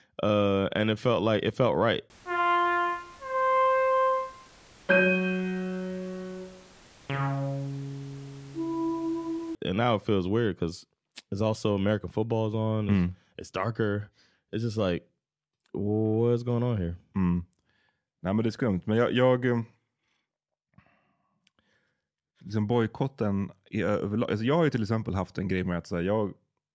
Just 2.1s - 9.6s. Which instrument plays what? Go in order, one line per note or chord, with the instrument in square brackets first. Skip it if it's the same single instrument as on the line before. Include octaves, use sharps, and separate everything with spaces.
[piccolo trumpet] F4
C5
[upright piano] F#3 G6 D#7
[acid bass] C#3
[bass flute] E4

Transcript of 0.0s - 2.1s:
uh, and it felt like it felt right.